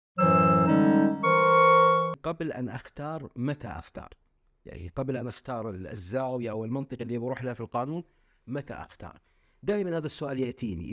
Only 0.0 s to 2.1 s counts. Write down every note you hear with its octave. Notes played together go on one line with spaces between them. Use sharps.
F#2 A2 E3 F#3 C5 E6
D3 G3 G#3 C#4 D#4
E3 A#4 C5 C#6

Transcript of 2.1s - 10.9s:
قبل أن أختار متى أختار؟ يعني قبل أن أختار الزاوية أو المنطقة اللي بروح لها في القانون متى أختار؟ دائما هذا السؤال يأتيني.